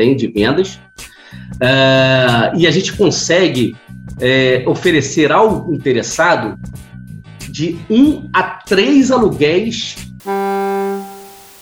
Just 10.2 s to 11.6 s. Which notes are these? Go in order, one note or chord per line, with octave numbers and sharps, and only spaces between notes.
G3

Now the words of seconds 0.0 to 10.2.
tem de vendas. Uh, e a gente consegue é, oferecer ao interessado de um a três aluguéis